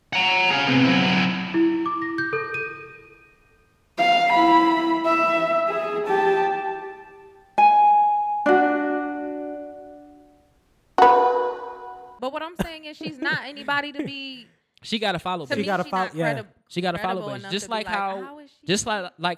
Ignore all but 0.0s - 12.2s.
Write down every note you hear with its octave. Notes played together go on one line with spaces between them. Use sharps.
F#5 A#5
G#4 F5
C3 B3
F#3 E4
E4
D6
A#6
G6
A4
D#7
F5
E4 B5
E5
G#4
G4 A5
G#5
D4 F#4
F#4 B4